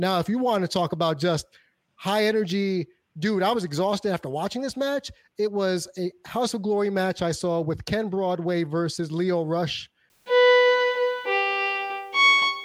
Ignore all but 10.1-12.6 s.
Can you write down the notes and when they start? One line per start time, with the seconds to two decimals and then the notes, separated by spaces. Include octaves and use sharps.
10.28 B4
10.97 B4
11.28 G4
12.15 C#6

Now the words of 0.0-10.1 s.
Now, if you want to talk about just high energy, dude, I was exhausted after watching this match. It was a House of Glory match I saw with Ken Broadway versus Lio Rush,